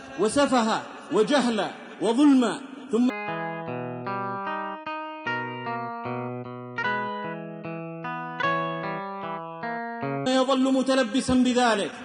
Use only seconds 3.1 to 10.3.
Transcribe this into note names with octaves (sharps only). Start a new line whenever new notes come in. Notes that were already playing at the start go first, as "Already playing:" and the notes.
Already playing: G#3 G#4
E3
B2
G3
D#4
D#4
B2 A#4
A#3
B2
B2
A#4
G#3 B4
E3
E3
B3
B4
E3 C#5
G3
E3
A#3
C#3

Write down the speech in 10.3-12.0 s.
يظل متلبسا بذلك